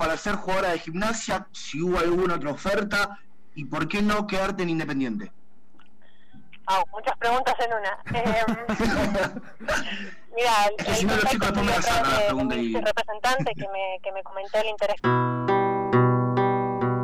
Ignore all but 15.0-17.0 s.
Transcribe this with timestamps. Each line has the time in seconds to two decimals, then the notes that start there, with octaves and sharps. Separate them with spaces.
15.04 B2 E4
15.48 G3
15.93 B2
16.37 G3
16.81 B2